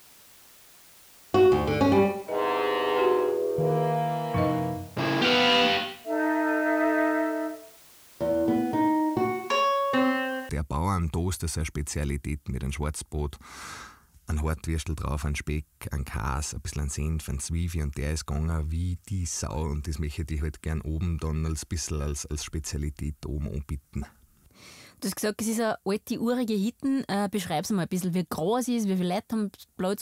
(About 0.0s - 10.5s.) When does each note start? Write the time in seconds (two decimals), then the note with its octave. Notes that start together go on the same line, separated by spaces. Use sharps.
1.34 F#4
1.52 D2
1.67 D3
1.81 C#4
1.92 G3
2.28 E2 G#2 C3 D#5
2.95 F#4 G4 B4
3.58 D#3 E3 A#3
4.34 F#2 C3 F3 D#4 B4 D#5
4.98 C#3 E4
5.22 B3 G4 F5
6.05 D#4 A4 E5
8.20 E2
8.48 B3
8.73 D#4
9.17 F#4
9.50 C#5
9.93 C4